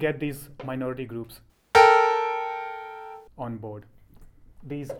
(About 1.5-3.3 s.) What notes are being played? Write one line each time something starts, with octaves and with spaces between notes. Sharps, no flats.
A4 A#4 G5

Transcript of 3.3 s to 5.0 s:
on board. These